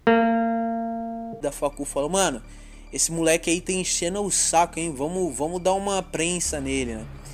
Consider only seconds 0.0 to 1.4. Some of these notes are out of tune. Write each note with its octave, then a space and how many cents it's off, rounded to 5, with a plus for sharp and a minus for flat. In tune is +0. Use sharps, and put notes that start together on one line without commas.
A#3 -30